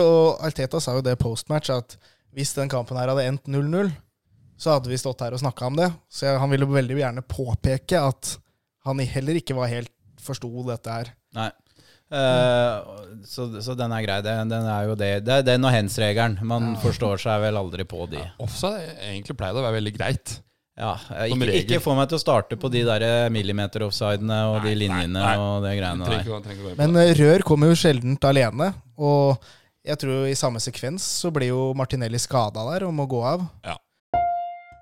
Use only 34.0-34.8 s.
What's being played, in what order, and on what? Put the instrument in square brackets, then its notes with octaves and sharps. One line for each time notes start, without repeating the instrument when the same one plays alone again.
[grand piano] F5